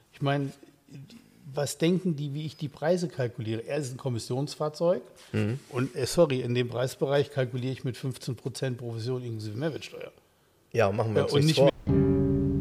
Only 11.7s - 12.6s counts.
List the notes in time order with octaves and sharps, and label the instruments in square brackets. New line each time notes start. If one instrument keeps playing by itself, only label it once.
[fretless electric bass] D1 F#2 C#3 G3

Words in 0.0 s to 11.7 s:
Ich meine, was denken die, wie ich die Preise kalkuliere? Er ist ein Kommissionsfahrzeug mhm. und äh, sorry, in dem Preisbereich kalkuliere ich mit 15% Provision inklusive Mehrwertsteuer. Ja, machen wir uns äh, Und nicht vor.